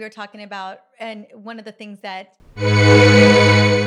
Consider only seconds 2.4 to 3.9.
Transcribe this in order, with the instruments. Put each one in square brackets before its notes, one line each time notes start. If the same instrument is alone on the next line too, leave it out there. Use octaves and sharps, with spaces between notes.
[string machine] G#2 B4 C#7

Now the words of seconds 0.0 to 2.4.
we were talking about, and one of the things that,